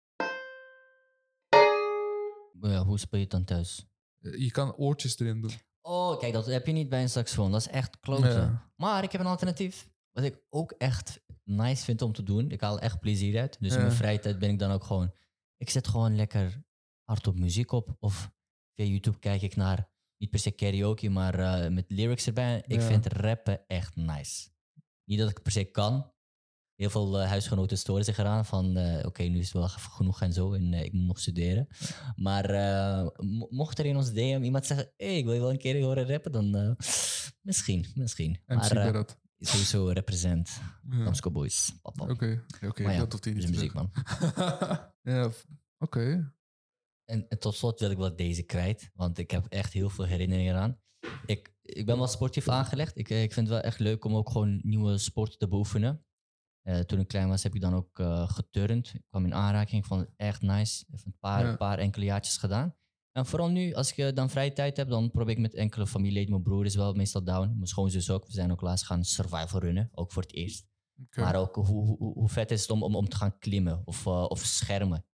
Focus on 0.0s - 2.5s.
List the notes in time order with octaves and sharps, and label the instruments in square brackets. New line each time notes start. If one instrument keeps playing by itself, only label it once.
[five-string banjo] C5
[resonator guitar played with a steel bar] G#4 [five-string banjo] D5 A#5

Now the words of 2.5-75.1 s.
ja, hoe speel je het dan thuis? Je kan oortjes erin doen. Oh, kijk, dat heb je niet bij een saxofoon. Dat is echt kloten. Ja. Maar ik heb een alternatief. Wat ik ook echt nice vind om te doen. Ik haal echt plezier uit. Dus Ja. in mijn vrije tijd ben ik dan ook gewoon... Ik zet gewoon lekker hardop muziek op. Of via YouTube kijk ik naar... Niet per se karaoke, maar eh, met lyrics erbij. Ik Ja. vind rappen echt nice. Niet dat ik het per se kan. Heel veel eh, huisgenoten storen zich eraan van... eh, Oké, nu is het wel genoeg en zo. En eh, ik moet nog studeren. Maar mo- mocht er in ons DM iemand zeggen... Hey, ik wil je wel een keer horen rappen, dan... misschien, misschien. MC maar sowieso represent Ja. Damsko Boys. Oké, oké, Maar ja, dat niet te muziek, man. ja, oké. En, en tot slot wil ik wel deze kwijt, want ik heb echt heel veel herinneringen aan. Ik, ik ben wel sportief aangelegd. Ik, ik vind het wel echt leuk om ook gewoon nieuwe sporten te beoefenen. Eh, toen ik klein was, heb ik dan ook eh geturnd. Ik kwam in aanraking, ik vond het echt nice. Even een paar, Ja. paar enkele jaartjes gedaan. En vooral nu, als ik dan vrije tijd heb, dan probeer ik met enkele familieleden. Mijn broer is wel meestal down, mijn schoonzus ook. We zijn ook laatst gaan survival runnen, ook voor het eerst. Maar ook hoe, hoe, hoe vet is het om, om, om te gaan klimmen of, eh, of schermen.